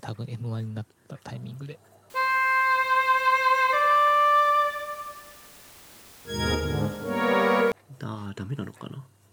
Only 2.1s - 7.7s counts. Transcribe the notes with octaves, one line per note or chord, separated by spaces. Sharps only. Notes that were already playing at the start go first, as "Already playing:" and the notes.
C5
D5
D#2 G#2 B2 G#3 A#4 G#6
G#2 D3
G3 A#3 B3 A#4 C#5